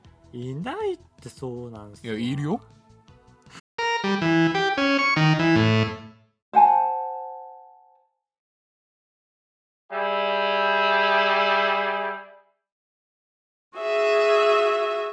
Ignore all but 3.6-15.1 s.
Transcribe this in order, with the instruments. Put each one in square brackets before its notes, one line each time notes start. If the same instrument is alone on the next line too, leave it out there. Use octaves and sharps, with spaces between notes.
[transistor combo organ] A#4
G3
E3
G4
C#4
C#6
D#3
E3
A2
[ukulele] C5 F#5 G#5 A5
[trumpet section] G3 G#4 E5
[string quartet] F#4 G#4 E5